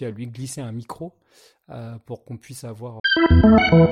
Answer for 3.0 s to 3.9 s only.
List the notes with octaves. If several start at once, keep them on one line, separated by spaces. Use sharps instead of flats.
G6
E4
E2
A3
F#5
E3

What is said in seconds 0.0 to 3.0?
à lui glisser un micro euh, pour qu'on puisse avoir